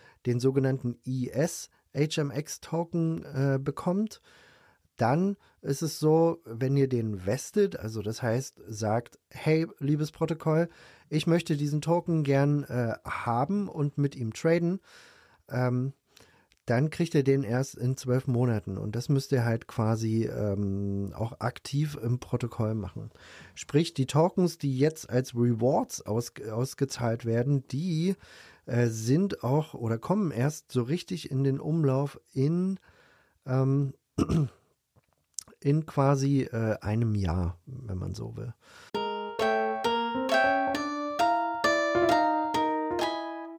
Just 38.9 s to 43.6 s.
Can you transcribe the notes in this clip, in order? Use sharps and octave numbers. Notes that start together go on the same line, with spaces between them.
G#3 A#4
A3 C#5 E5 G5
A#3 A#4
C4
C#5 E5 G5
C#4
C#4
D4 D5
E4 F5 A#5
E4 D5
F4
E4
D#4 F5 A#5
D#4 A#4
F4
E4 D#5 G#5 B5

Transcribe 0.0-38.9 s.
den sogenannten ES HMX Token äh, bekommt, dann ist es so, wenn ihr den vestet, also das heißt, sagt, hey, liebes Protokoll, ich möchte diesen Token gern äh, haben und mit ihm traden, ähm, dann kriegt ihr den erst in zwölf Monaten und das müsst ihr halt quasi ähm, auch aktiv im Protokoll machen. Sprich, die Tokens, die jetzt als Rewards aus, ausgezahlt werden, die äh, sind auch oder kommen erst so richtig in den Umlauf in ähm, in quasi äh, einem Jahr, wenn man so will.